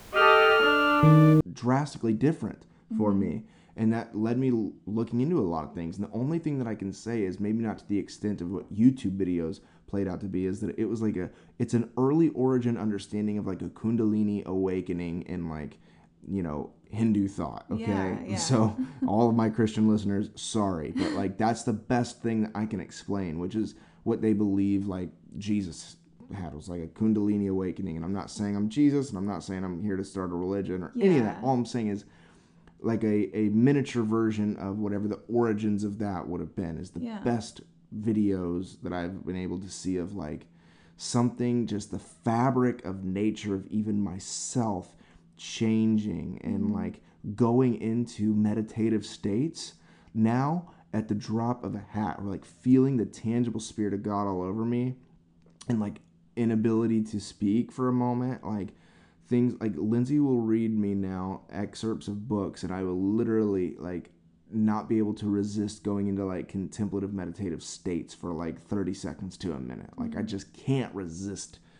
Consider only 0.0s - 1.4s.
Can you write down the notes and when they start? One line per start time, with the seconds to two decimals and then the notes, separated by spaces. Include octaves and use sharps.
0.16 G4 A4 D#5 F6
0.64 D4
1.03 D#3 D5